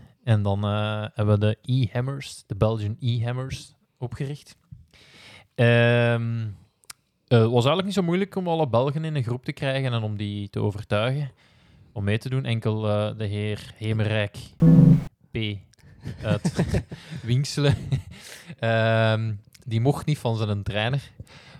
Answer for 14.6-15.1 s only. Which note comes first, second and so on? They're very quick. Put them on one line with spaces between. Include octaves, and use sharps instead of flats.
E3 C4 F#3 C#3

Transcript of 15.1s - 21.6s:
P. uit Winkselen, ehm, die mocht niet van zijn trainer.